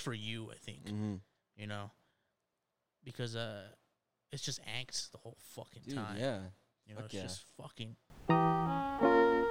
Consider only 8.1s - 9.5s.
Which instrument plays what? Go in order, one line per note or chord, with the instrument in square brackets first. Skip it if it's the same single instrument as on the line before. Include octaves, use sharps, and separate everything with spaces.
[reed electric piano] E3 A#5 D#6 [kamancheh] G4
[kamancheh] C#4
[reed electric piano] A#3 C#4 F4 [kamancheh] A#4